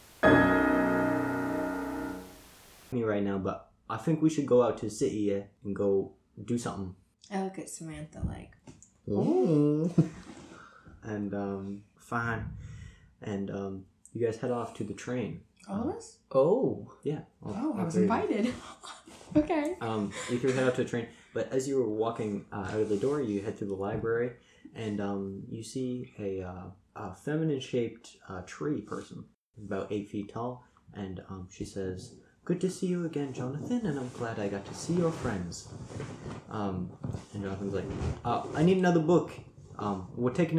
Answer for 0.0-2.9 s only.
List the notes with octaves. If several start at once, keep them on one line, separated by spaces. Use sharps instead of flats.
B1 F#2 D4 D#5 G#6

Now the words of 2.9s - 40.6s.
me right now, but I think we should go out to the city yeah, and go do something." I look at Samantha like, oh. And um, fine, and um, you guys head off to the train. all of us? Oh. Yeah. all- Oh, I was three of you. invited. okay. Um, you three head out to the train, but as you were walking uh, out of the door, you head through the library, and um, you see a, uh, a feminine-shaped uh, tree person, about eight feet tall, and um, she says, "Good to see you again, Jonathan, and I'm glad I got to see your friends." Um, and Jonathan's like, uh, "I need another book. Um, we're taking